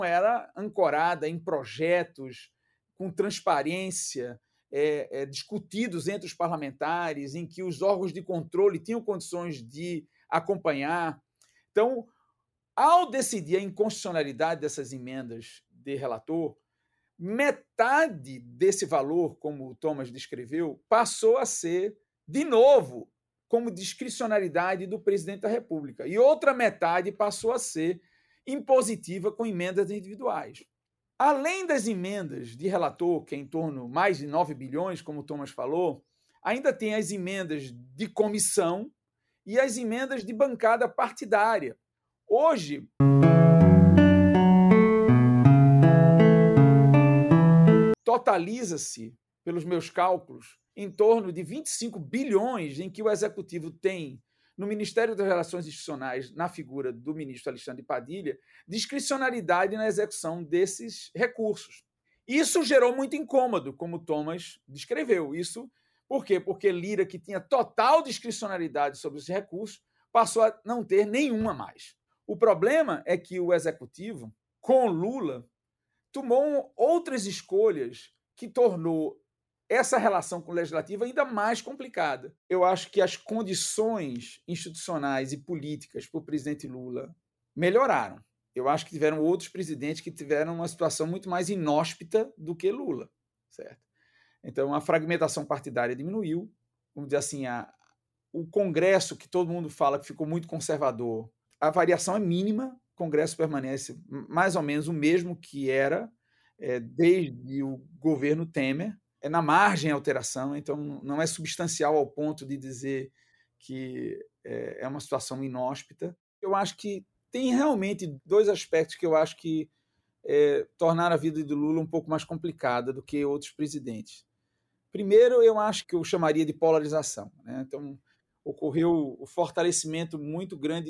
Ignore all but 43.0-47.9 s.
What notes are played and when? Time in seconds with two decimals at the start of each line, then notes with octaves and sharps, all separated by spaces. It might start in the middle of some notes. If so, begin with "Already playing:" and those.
Already playing: C#3
43.23 E3
43.61 F#2
43.98 D4
44.35 F#3
44.71 A3
45.08 B2
45.45 C#3
45.83 E3
46.20 A3
46.57 C#3
46.94 D4
47.31 E3
47.67 A3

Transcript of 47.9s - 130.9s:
totaliza-se, pelos meus cálculos, em torno de 25 bilhões em que o executivo tem no Ministério das Relações Institucionais, na figura do ministro Alexandre Padilha, discricionalidade na execução desses recursos. Isso gerou muito incômodo, como Thomas descreveu. Isso por quê? Porque Lira, que tinha total discricionalidade sobre os recursos, passou a não ter nenhuma mais. O problema é que o executivo, com Lula, tomou outras escolhas que tornou essa relação com o legislativo ainda mais complicada. Eu acho que as condições institucionais e políticas para o presidente Lula melhoraram. Eu acho que tiveram outros presidentes que tiveram uma situação muito mais inóspita do que Lula, certo? Então, a fragmentação partidária diminuiu. Vamos dizer assim, a, o Congresso, que todo mundo fala que ficou muito conservador, a variação é mínima, o Congresso permanece mais ou menos o mesmo que era é, desde o governo Temer. É na margem a alteração, então não é substancial ao ponto de dizer que é, é uma situação inóspita. Eu acho que tem realmente dois aspectos que eu acho que é, tornaram a vida do Lula um pouco mais complicada do que outros presidentes. Primeiro, eu acho que eu chamaria de polarização. Né? Então, ocorreu o fortalecimento muito grande